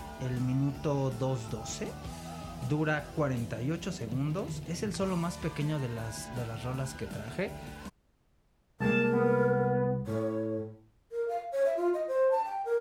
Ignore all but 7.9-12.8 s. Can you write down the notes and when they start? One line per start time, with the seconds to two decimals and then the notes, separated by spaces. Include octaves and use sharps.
8.80 C2 G#3 A#3 A#4 A5
9.12 B3
10.07 A2 C#5
11.12 A#4
11.28 F5
11.52 C#5
11.66 E5
11.77 F4
11.94 D#5
12.08 C5
12.31 A5
12.45 G5
12.65 A#4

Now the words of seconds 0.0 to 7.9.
el minuto 2.12. Dura 48 segundos. Es el solo más pequeño de las, de las rolas que traje.